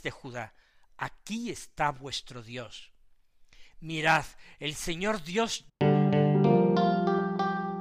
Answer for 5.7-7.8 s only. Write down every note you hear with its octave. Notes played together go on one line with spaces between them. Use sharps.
D3 G3
D3
G3
F3 A#3
F4
G4
G4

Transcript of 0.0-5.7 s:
de Judá, aquí está vuestro Dios. Mirad, el Señor Dios